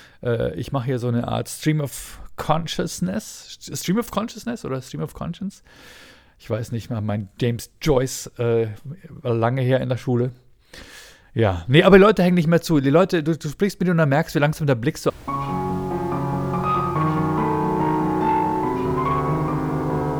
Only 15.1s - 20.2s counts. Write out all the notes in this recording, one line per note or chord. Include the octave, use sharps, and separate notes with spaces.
C#3 C#6
F#2
F#2
F3
C#3 D6
F#2
F#2 D6
D#6
F3 D6
D#3 C#6
F#2
A3 B5
F#3
D#3 A#5
F#2
A3 A5
F#3
C3 B5
D2
C6
D2 C#6
D#3
C3 D6
D2
D2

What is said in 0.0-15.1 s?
Äh, ich mache hier so eine Art Stream of Consciousness. Stream of Consciousness oder Stream of Conscience ich weiß nicht mal, mein James Joyce äh, war lange her in der Schule. Ja, nee, aber die Leute hängen nicht mehr zu. Die Leute, du, du sprichst mit dir und dann merkst, wie langsam der Blick so